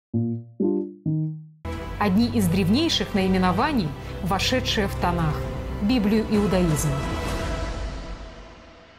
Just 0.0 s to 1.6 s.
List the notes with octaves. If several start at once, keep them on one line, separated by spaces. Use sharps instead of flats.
A#2
G3 D4 F4
D#3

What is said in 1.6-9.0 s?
одни из древнейших наименований, вошедшие в Танах, Библию иудаизма.